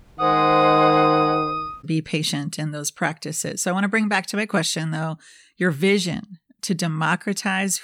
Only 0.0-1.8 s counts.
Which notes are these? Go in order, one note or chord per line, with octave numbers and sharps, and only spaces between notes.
D#3 G#3 C5 F#5 D#6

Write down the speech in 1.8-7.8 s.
be patient in those practices. So I want to bring back to my question though, your vision to democratize